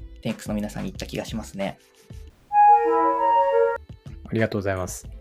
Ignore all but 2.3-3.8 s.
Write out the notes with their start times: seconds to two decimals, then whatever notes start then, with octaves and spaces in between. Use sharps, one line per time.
2.51 G#5
2.67 A#4
2.84 E4
3.01 C#5
3.18 A#5
3.34 C#5
3.51 A#4